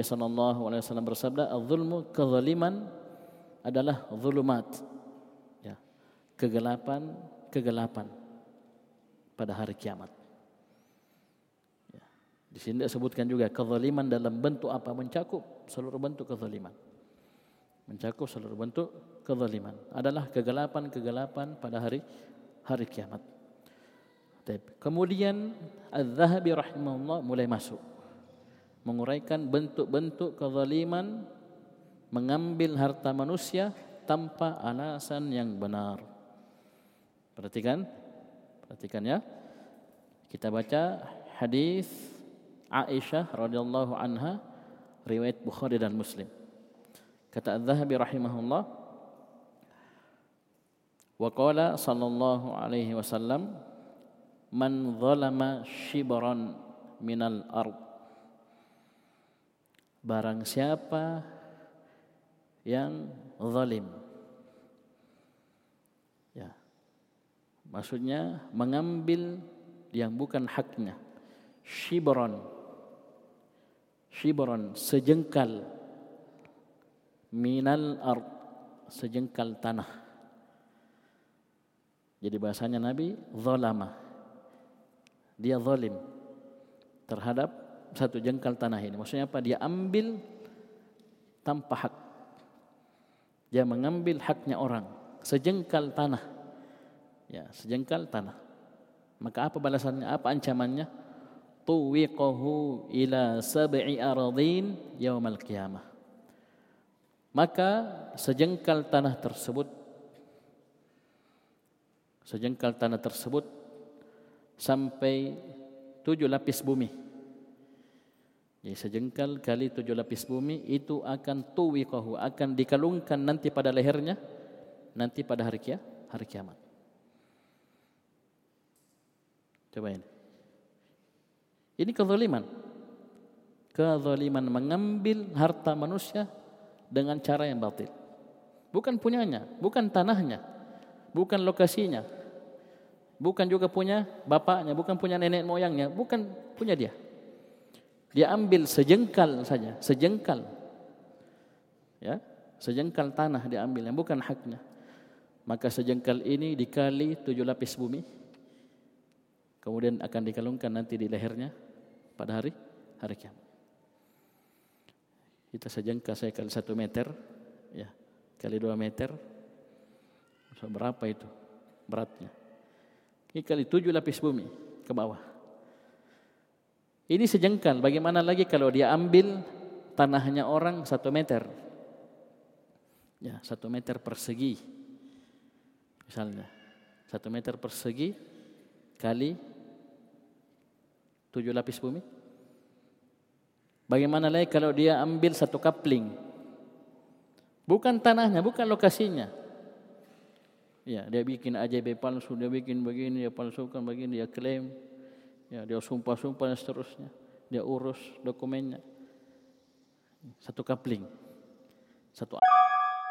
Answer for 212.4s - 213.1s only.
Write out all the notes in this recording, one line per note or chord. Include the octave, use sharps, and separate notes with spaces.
F#5 D6 D#6 G#6